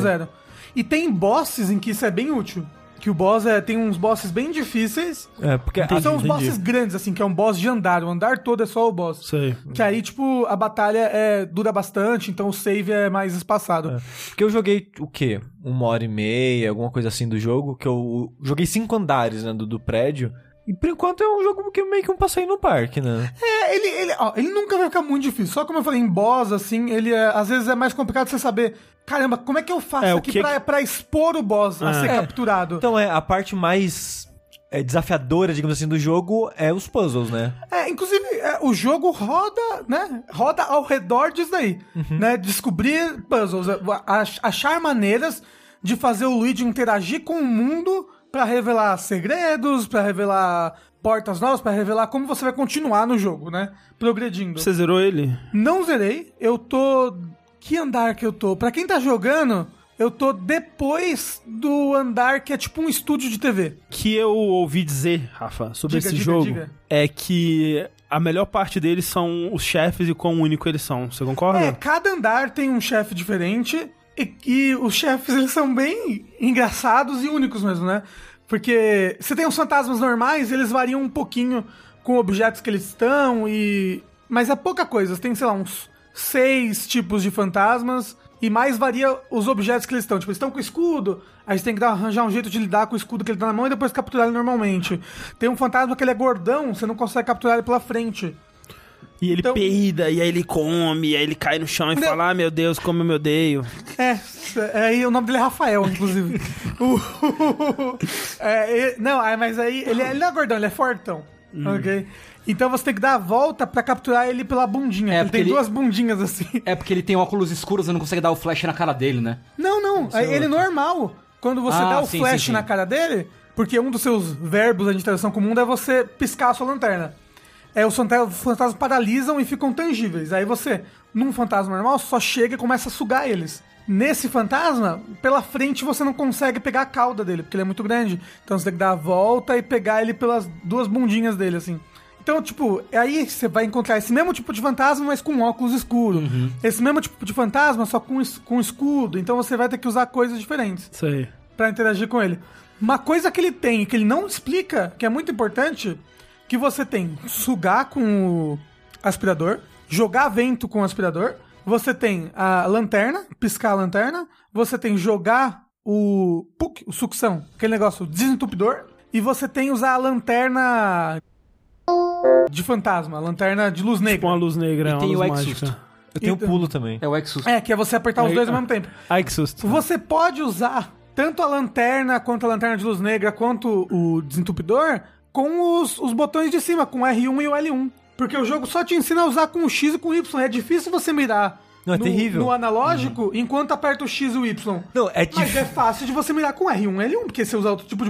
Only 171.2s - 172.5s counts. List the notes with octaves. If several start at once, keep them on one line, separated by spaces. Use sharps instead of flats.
F4
C3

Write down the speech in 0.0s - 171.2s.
zero. E tem bosses em que isso é bem útil. Que o boss é, tem uns bosses bem difíceis. É, porque Entendi. são os bosses grandes, assim, que é um boss de andar. O andar todo é só o boss. Sei. Que aí, tipo, a batalha é, dura bastante, então o save é mais espaçado. Porque eu joguei o quê? Uma hora e meia, alguma coisa assim do jogo, que eu joguei cinco andares, né, do, do prédio. E por enquanto é um jogo que é meio que um passeio no parque, né? É, ele, ele, ó, ele nunca vai ficar muito difícil. Só como eu falei, em boss, assim, ele é, às vezes é mais complicado você saber, caramba, como é que eu faço É, aqui que- pra, pra expor o boss a É. ser É. capturado? Então é, a parte mais é, desafiadora, digamos assim, do jogo é os puzzles, né? É, inclusive, é, o jogo roda, né? Roda ao redor disso daí. Né? Descobrir puzzles, é, ach- achar maneiras de fazer o Luigi interagir com o mundo pra revelar segredos, pra revelar portas novas, pra revelar como você vai continuar no jogo, né? Progredindo. Você zerou ele? Não zerei, eu tô. Que andar que eu tô? Pra quem tá jogando, eu tô depois do andar que é tipo um estúdio de TV. que eu ouvi dizer, Rafa, sobre Diga, esse diga, jogo diga. é que a melhor parte deles são os chefes e quão único eles são. Você concorda? É, cada andar tem um chefe diferente e, e os chefes eles são bem engraçados e únicos mesmo, né? Porque você tem os fantasmas normais, eles variam um pouquinho com objetos que eles estão e mas é pouca coisa. Tem, sei lá, uns seis tipos de fantasmas e mais varia os objetos que eles estão. Tipo, eles estão com escudo, aí você tem que dar, arranjar um jeito de lidar com o escudo que ele tá na mão e depois capturar ele normalmente. Tem um fantasma que ele é gordão, você não consegue capturar ele pela frente. E ele Então- peida, e aí ele come, e aí ele cai no chão e Não. fala: Ah, meu Deus, como eu me odeio. É, é, e o nome dele é Rafael, inclusive. O- é, e- não, é, mas aí ele, é- ele não é gordão, ele é fortão. Ok? Então você tem que dar a volta pra capturar ele pela bundinha. É, ele tem ele- duas bundinhas assim. É porque ele tem óculos escuros, você não consegue dar o flash na cara dele, né? Não, não. aí ele é normal. Quando você Ah, dá o sim, flash sim, sim. na cara dele, porque um dos seus verbos de interação comum é você piscar a sua lanterna. É, os fanta- os fantasmas paralisam e ficam tangíveis. Aí você, num fantasma normal, só chega e começa a sugar eles. Nesse fantasma, pela frente você não consegue pegar a cauda dele, porque ele é muito grande. Então você tem que dar a volta e pegar ele pelas duas bundinhas dele, assim. Então, tipo, aí você vai encontrar esse mesmo tipo de fantasma, mas com óculos escuros. Esse mesmo tipo de fantasma, só com, com escudo. Então você vai ter que usar coisas diferentes Sei. pra interagir com ele. Uma coisa que ele tem e que ele não explica, que é muito importante, que você tem sugar com o aspirador, jogar vento com o aspirador, você tem a lanterna, piscar a lanterna, você tem jogar o puc, o sucção, aquele negócio, o desentupidor, e você tem usar a lanterna